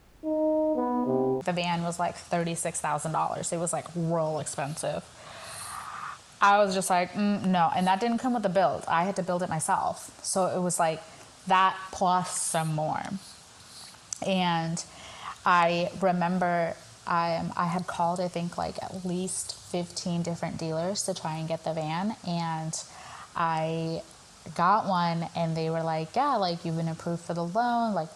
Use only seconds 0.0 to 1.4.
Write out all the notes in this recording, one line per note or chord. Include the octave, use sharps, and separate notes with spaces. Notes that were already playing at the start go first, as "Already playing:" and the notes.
D#4
B3
C3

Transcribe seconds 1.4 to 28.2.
The van was like $36,000. It was like real expensive. I was just like, mm, no. And that didn't come with the build. I had to build it myself. So it was like that plus some more. And I remember I, I had called, I think, like at least 15 different dealers to try and get the van. And I got one, and they were like, Yeah, like you've been approved for the loan, like